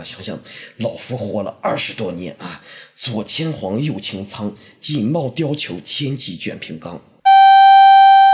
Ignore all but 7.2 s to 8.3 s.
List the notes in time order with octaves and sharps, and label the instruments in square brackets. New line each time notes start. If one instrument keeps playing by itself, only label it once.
[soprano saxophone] G5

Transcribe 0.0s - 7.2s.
想想老夫活了二十多年啊，左牵黄右擎苍，锦帽貂裘，千骑卷平冈，